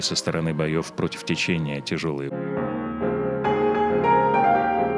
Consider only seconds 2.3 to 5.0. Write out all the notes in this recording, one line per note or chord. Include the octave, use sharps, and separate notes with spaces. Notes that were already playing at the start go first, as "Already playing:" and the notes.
Already playing: C#3 F3 G#3 C4
D#2
C#3 F3 G#3 C4
D#2 G#4 G#5
G#4 G#5
C#3 F3 G#3 C4
A#4 A#5
D#2 G5
F5
G4 G5
C#3 F3 G#3 C4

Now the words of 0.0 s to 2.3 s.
со стороны боев против течения тяжелые